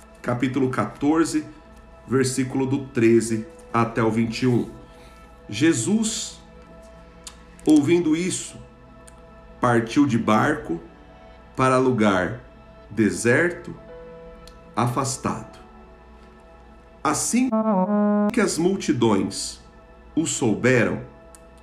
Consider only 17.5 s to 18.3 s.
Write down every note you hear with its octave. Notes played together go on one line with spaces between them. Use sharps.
A3
A3
F#3
G#3